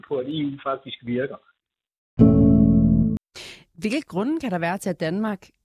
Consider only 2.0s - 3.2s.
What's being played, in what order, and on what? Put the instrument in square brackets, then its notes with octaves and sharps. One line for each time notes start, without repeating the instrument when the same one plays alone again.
[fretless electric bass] E1 A2 A3 C#4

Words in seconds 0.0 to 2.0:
på, at EU faktisk virker.